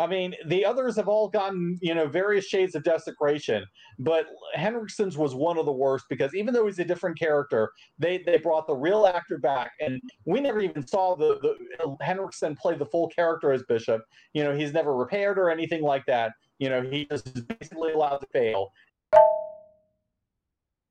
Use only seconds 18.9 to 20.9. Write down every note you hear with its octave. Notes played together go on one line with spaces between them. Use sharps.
D#5 E5 A5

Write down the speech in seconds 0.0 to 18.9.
I mean, the others have all gotten, you know, various shades of desecration, but Henriksen's was one of the worst because even though he's a different character, they they brought the real actor back, and we never even saw the the Henriksen play the full character as Bishop. You know, he's never repaired or anything like that. You know, he just is basically allowed to fail.